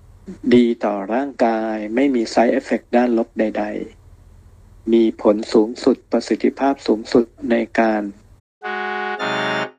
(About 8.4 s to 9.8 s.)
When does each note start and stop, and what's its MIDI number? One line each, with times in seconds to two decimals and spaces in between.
8.63 9.14 56
8.63 9.14 66
9.19 9.63 48
9.19 9.63 54
9.19 9.63 56
9.19 9.63 63
9.19 9.63 89
9.19 9.63 93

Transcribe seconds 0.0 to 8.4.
ดีต่อร่างกายไม่มีไซเอฟเฟกด้านลบใดๆ มีผลสูงสุดประสิทธิภาพสูงสุดในการ